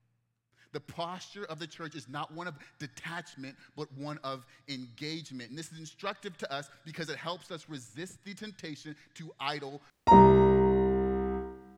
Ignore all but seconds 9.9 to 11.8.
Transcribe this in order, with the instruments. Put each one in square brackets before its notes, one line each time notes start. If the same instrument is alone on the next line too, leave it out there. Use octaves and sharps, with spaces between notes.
[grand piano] C2 A#5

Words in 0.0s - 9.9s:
The posture of the church is not one of detachment, but one of engagement. And this is instructive to us because it helps us resist the temptation to idle